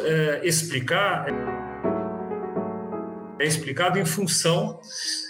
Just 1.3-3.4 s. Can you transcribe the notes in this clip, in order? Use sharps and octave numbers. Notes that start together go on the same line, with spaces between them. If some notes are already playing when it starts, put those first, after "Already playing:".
Already playing: C#2 B2 G#3 B3 F#4
F#4
G#2 F#3 A3 E4
F#4
G#4
F#4
G#2 F#3 A3
E4 G#4